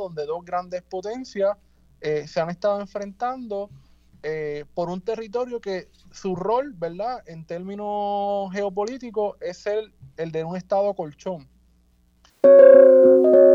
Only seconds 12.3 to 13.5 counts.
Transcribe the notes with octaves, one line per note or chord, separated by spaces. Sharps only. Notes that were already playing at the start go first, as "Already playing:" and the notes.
C4 F#4 C#5
C5
C4 F#4
C4 F#4
D#5
C4 F#4 C#5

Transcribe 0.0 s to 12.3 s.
Donde dos grandes potencias eh, se han estado enfrentando eh, por un territorio que su rol, ¿verdad? En términos geopolíticos es el, el de un estado colchón.